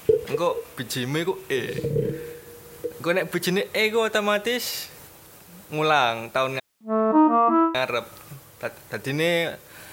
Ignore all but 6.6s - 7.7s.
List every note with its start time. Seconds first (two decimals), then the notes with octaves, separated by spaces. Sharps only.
6.83 A3
7.12 D#4
7.29 A#3
7.50 E4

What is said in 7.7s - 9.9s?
ngarep. Dadi ini